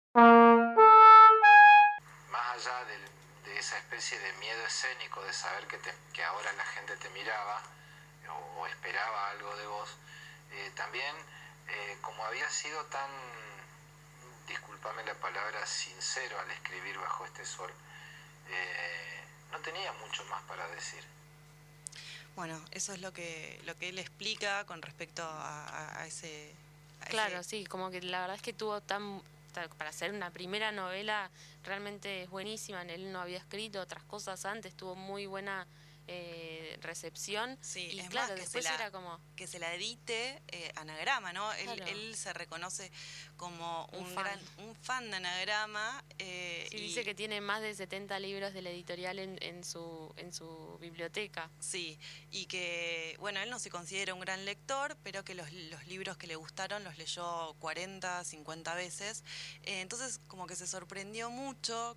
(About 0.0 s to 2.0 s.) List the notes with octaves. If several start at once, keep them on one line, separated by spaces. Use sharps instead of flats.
A#3
A4
G#5